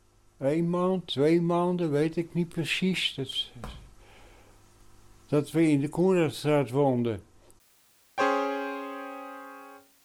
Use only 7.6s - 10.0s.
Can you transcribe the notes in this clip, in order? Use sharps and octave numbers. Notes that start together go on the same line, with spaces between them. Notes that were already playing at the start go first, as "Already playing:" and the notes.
C#4 G#4 C5 C#5 G5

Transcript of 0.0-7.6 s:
een maand, twee maanden, weet ik niet precies, dat, dat we in de Koenradstraat woonden.